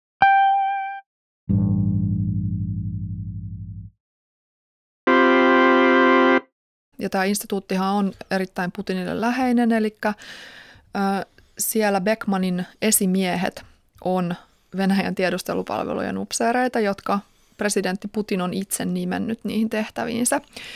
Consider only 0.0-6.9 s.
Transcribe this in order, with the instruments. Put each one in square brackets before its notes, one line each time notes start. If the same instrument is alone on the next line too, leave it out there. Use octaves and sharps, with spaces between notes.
[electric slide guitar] G5
[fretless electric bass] A1 G2
[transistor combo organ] C4 F4 G4 C5 B5